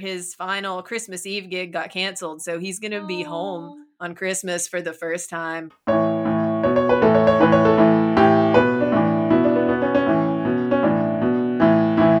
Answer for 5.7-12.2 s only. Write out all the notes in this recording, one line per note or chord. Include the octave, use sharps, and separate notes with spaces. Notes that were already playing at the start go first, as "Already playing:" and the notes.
A2 E3 C#5
A2 E3
B2 C#5
C#5
B4
A2 E3 A4
C#5
C#5
A2 E3 B4
C#5
A4
A2 E3
A2 E3 G4
B2 B4
D4
A2 E3
B2 E4
D4
B3
B2 B3
C#4
C#4
A2 E3
B2
C#4
A2 E3 D4
B2
A2 E3
A2 E3 E4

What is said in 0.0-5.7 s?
His final Christmas Eve gig got canceled. So he's going to be home on Christmas for the first time.